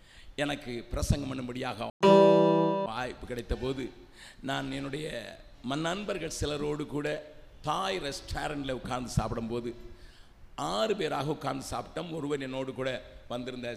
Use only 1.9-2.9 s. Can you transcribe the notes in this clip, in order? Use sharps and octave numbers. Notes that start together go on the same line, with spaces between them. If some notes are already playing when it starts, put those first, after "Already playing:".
E3 G3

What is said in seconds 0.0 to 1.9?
எனக்கு பிரசங்கம் பண்ணும்படியாக